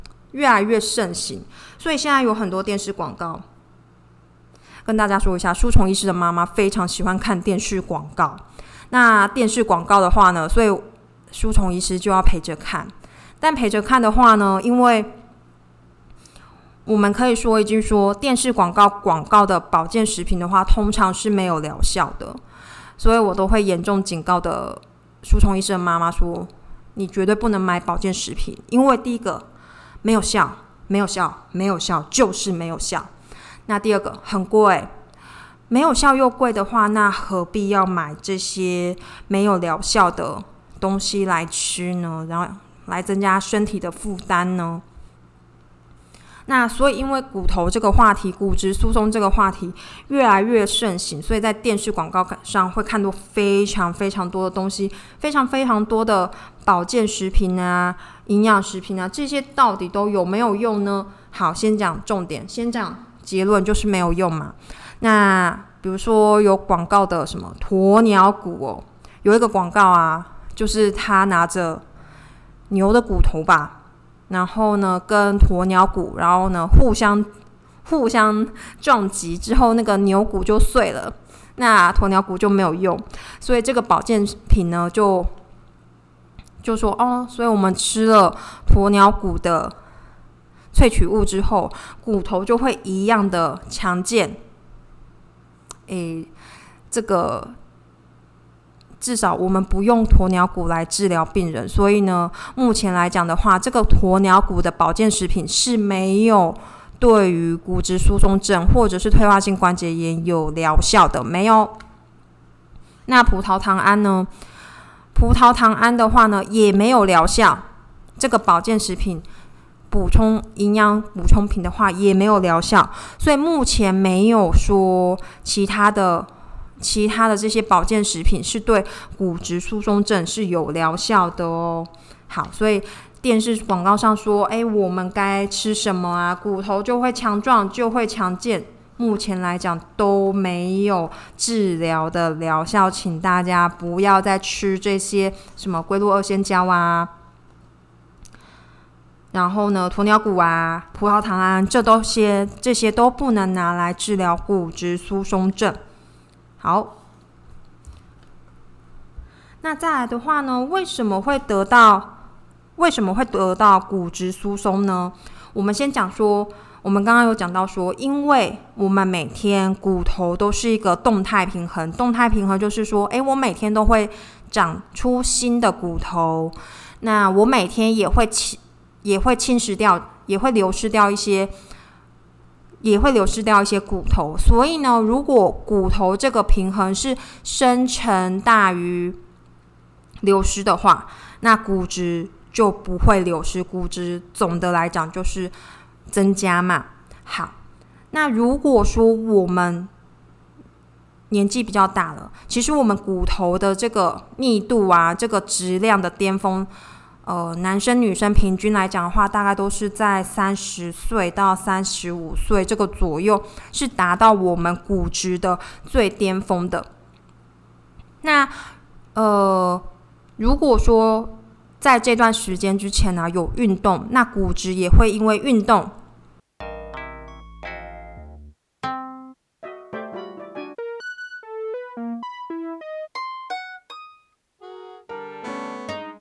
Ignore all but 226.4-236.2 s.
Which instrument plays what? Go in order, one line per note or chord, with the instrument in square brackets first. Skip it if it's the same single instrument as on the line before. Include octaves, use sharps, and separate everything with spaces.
[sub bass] A1 [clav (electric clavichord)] G2 [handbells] A#4 D#5
[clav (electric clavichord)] C3 E4
[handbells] C#6
[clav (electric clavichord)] F2 E4 F#4 [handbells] D#5 F5
[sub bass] D2
[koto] C4
[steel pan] F#4 D#5 E5
A3 G4 C5 D5 E5 G5
G3 F4 F#4 D5 B5
E4 D5
D4 F#4 D5 G#5
[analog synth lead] A#4
F#6
F#6
A4
B4
A#3
B5
E4
D#5
[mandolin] C6
F#5
D#6
[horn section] F#4 G#4 A#4
[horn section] D3 G3 A5 [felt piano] A#4
[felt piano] A3 C#4 [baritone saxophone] B3
[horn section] G#3 [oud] D#4